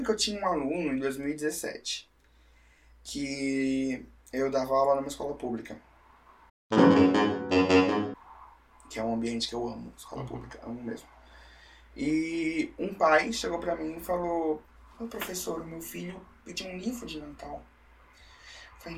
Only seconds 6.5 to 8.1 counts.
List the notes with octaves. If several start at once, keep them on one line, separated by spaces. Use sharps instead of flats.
A2
G#2 F#3 C#4 F#4 B4
G#2
F#2
G#2
F#2
F#2
G#2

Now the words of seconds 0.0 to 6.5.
que eu tinha um aluno em 2017 que eu dava aula numa escola pública.